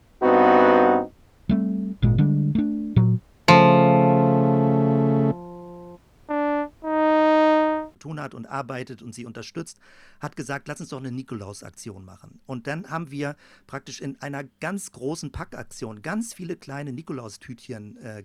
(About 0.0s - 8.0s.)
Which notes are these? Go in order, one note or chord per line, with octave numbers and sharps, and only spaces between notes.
G2 B3 C4 D#4 F#4
G3 A3 C4
G#1 A#2 G#3
D3 G3 G#3 D4
A3 D4
A#2 F#3
C#3 F3 A3
D4
D#4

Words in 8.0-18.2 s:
tun hat und arbeitet und sie unterstützt, hat gesagt, lass uns doch eine Nikolaus-Aktion machen. Und dann haben wir praktisch in einer ganz großen Packaktion ganz viele kleine Nikolaustütchen äh,